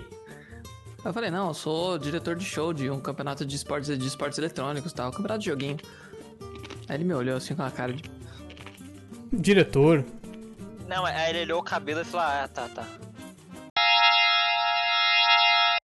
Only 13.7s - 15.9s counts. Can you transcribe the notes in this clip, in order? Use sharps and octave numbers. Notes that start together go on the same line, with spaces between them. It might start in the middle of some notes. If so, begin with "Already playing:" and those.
F5 G#5 A#5 E6